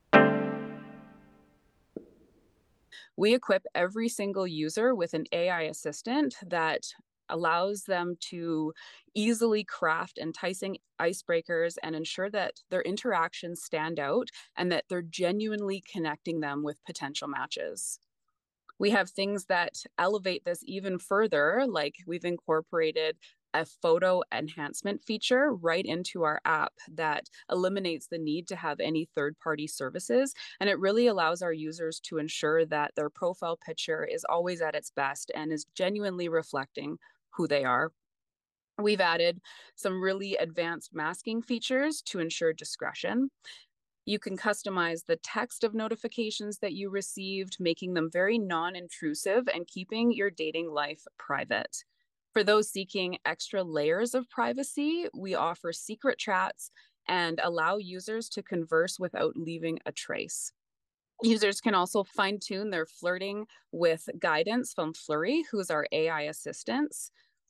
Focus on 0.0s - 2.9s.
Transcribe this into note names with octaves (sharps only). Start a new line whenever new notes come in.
D3 G3 A3 C4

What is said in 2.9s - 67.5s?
We equip every single user with an AI assistant that allows them to easily craft enticing icebreakers and ensure that their interactions stand out and that they're genuinely connecting them with potential matches. We have things that elevate this even further, like we've incorporated a photo enhancement feature right into our app that eliminates the need to have any third party services. And it really allows our users to ensure that their profile picture is always at its best and is genuinely reflecting who they are. We've added some really advanced masking features to ensure discretion. You can customize the text of notifications that you received, making them very non intrusive and keeping your dating life private. For those seeking extra layers of privacy, we offer secret chats and allow users to converse without leaving a trace. Users can also fine tune their flirting with guidance from Flurry, who's our AI assistants